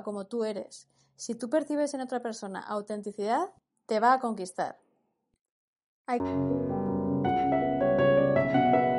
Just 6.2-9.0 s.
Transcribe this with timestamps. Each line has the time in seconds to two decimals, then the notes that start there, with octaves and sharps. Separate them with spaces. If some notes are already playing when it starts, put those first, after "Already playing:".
Already playing: F#2
6.32 C#3
6.50 B3
6.69 G3
6.88 F#2
7.07 C#3
7.25 C#2 F#5
7.43 C#3
7.52 E5
7.62 B3
7.80 G3 C#5
7.98 C#2 C#5
8.17 C#3 D5
8.35 B1 E5
8.54 B2 F#5
8.73 B3 E5